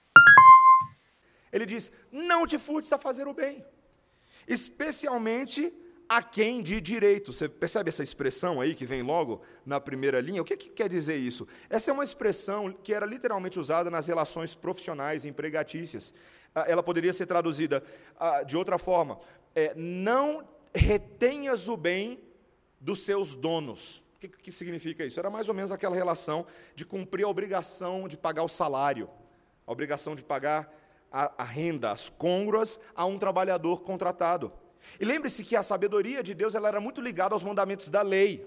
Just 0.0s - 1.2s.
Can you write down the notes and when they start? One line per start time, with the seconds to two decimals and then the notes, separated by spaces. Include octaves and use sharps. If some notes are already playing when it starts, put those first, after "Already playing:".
0.16 F6
0.27 G#6
0.38 C6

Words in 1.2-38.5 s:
Ele diz: não te furtes a fazer o bem, especialmente a quem de direito. Você percebe essa expressão aí que vem logo na primeira linha? O que, que quer dizer isso? Essa é uma expressão que era literalmente usada nas relações profissionais empregatícias. Ah, ela poderia ser traduzida ah, de outra forma: é, não retenhas o bem dos seus donos. O que, que significa isso? Era mais ou menos aquela relação de cumprir a obrigação de pagar o salário, a obrigação de pagar a, a renda, as côngruas a um trabalhador contratado. E lembre-se que a sabedoria de Deus ela era muito ligada aos mandamentos da lei.